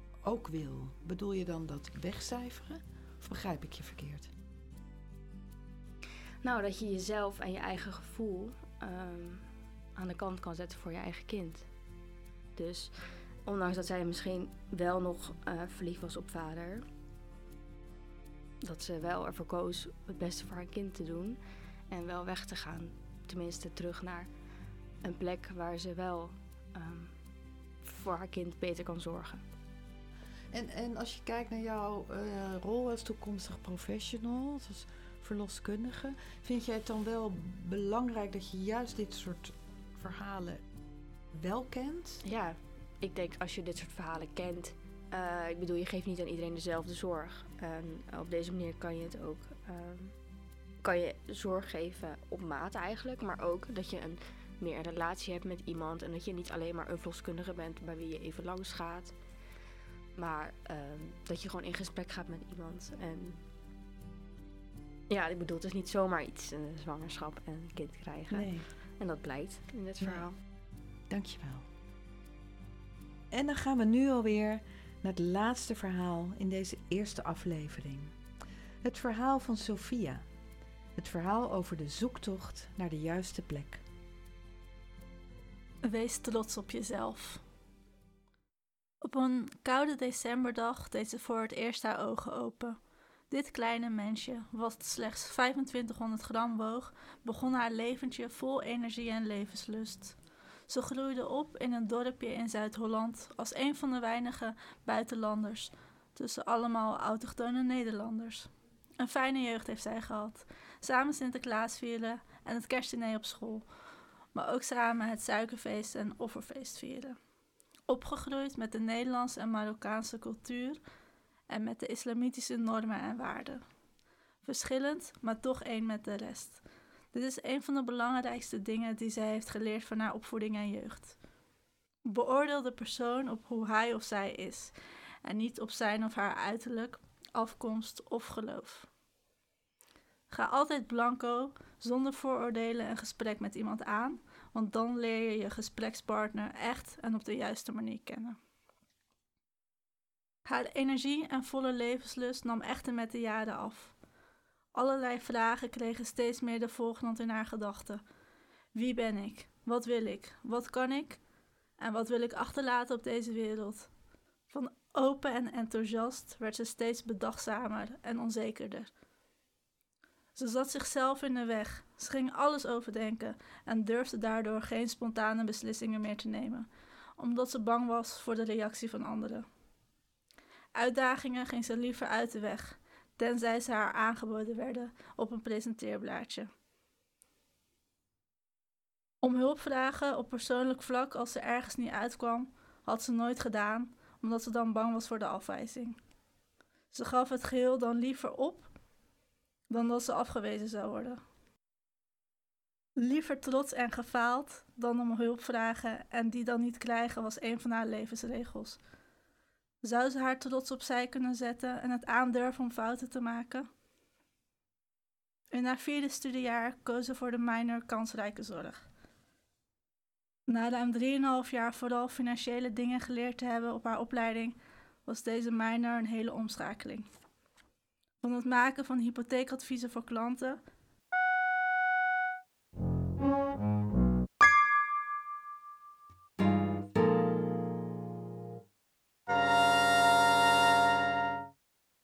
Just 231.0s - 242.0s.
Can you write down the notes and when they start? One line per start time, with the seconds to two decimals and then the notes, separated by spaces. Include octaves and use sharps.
231.13 F#5
232.76 F1
233.20 C#4
233.57 G#2
233.92 B1
234.41 D6 G#6 C7
236.39 G2 E3 G#3 D#4 F4
236.95 A#2 F3 G#3 D#4 A4 A#4
239.29 G2 C#3 F5 A#5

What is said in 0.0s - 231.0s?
ook wil. Bedoel je dan dat wegcijferen of begrijp ik je verkeerd? Nou, dat je jezelf en je eigen gevoel um, aan de kant kan zetten voor je eigen kind. Dus ondanks dat zij misschien wel nog uh, verliefd was op vader, dat ze wel ervoor koos het beste voor haar kind te doen en wel weg te gaan. Tenminste, terug naar een plek waar ze wel um, voor haar kind beter kan zorgen. En, en als je kijkt naar jouw uh, rol als toekomstig professional, als verloskundige, vind jij het dan wel belangrijk dat je juist dit soort verhalen wel kent? Ja, ik denk als je dit soort verhalen kent. Uh, ik bedoel, je geeft niet aan iedereen dezelfde zorg. En op deze manier kan je het ook. Uh, kan je zorg geven op maat eigenlijk. Maar ook dat je een, meer relatie hebt met iemand. En dat je niet alleen maar een verloskundige bent bij wie je even langs gaat. Maar uh, dat je gewoon in gesprek gaat met iemand. En ja, ik bedoel, het is niet zomaar iets, een zwangerschap en een kind krijgen. Nee. En dat blijkt in dit verhaal. Nee. Dankjewel. En dan gaan we nu alweer naar het laatste verhaal in deze eerste aflevering. Het verhaal van Sophia. Het verhaal over de zoektocht naar de juiste plek. Wees trots op jezelf. Op een koude decemberdag deed ze voor het eerst haar ogen open. Dit kleine mensje, wat slechts 2500 gram woog, begon haar leventje vol energie en levenslust. Ze groeide op in een dorpje in Zuid-Holland als een van de weinige buitenlanders tussen allemaal autochtone Nederlanders. Een fijne jeugd heeft zij gehad. Samen Sinterklaas vieren en het kerstdiner op school. Maar ook samen het suikerfeest en offerfeest vieren. Opgegroeid met de Nederlandse en Marokkaanse cultuur en met de islamitische normen en waarden. Verschillend, maar toch één met de rest. Dit is een van de belangrijkste dingen die zij heeft geleerd van haar opvoeding en jeugd. Beoordeel de persoon op hoe hij of zij is en niet op zijn of haar uiterlijk, afkomst of geloof. Ga altijd blanco, zonder vooroordelen een gesprek met iemand aan, want dan leer je je gesprekspartner echt en op de juiste manier kennen. Haar energie en volle levenslust nam echter met de jaren af. Allerlei vragen kregen steeds meer de voorgrond in haar gedachten. Wie ben ik? Wat wil ik? Wat kan ik? En wat wil ik achterlaten op deze wereld? Van open en enthousiast werd ze steeds bedachtzamer en onzekerder. Ze zat zichzelf in de weg, ze ging alles overdenken en durfde daardoor geen spontane beslissingen meer te nemen, omdat ze bang was voor de reactie van anderen. Uitdagingen ging ze liever uit de weg, tenzij ze haar aangeboden werden op een presenteerblaadje. Om hulp vragen op persoonlijk vlak als ze ergens niet uitkwam, had ze nooit gedaan, omdat ze dan bang was voor de afwijzing. Ze gaf het geheel dan liever op dan dat ze afgewezen zou worden. Liever trots en gefaald dan om hulp vragen en die dan niet krijgen was een van haar levensregels. Zou ze haar trots opzij kunnen zetten en het aandurven om fouten te maken? In haar vierde studiejaar koos ze voor de minor kansrijke zorg. Na ruim 3,5 jaar vooral financiële dingen geleerd te hebben op haar opleiding, was deze minor een hele omschakeling. Van het maken van hypotheekadviezen voor klanten